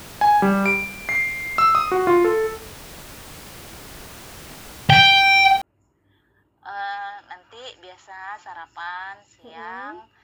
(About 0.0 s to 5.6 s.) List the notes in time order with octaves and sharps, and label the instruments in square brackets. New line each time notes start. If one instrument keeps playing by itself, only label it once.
[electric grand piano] G#5
G3
D7
C7
E6
D#6
F#4
F4
A4
[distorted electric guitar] G5